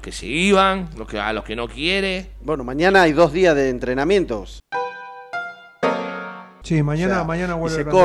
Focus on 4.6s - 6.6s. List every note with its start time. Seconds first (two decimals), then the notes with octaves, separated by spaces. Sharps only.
4.72 B4 G5
5.33 F5
5.83 F#3 A#3 C4 A4 A#4 D#5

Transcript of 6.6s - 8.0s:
Sí, mañana- O sea, mañana y vuelve se el plantel.